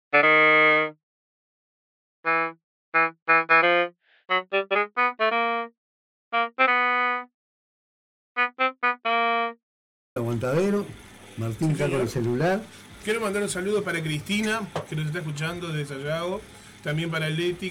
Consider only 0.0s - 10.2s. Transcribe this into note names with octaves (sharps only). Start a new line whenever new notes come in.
D3
D#3
E3
E3
E3
E3
F3
F#3
G3
G3
G#3
B3
A3
A#3
A#3
C4
B3
B3
C4
B3
A#3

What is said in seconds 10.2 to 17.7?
Aguantadero. Martín Sí, está con el celular. Quiero mandar un saludo para Cristina, que nos está escuchando desde Sayago. También para Leti,